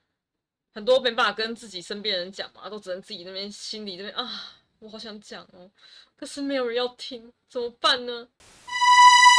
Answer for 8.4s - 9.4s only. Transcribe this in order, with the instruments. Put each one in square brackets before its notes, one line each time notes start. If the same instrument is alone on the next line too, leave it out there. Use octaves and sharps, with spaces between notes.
[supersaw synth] B5